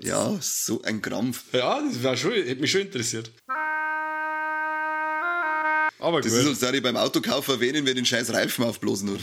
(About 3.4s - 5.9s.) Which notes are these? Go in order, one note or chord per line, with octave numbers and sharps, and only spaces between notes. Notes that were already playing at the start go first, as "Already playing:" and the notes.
C4
D#4
F4
D#4
D#4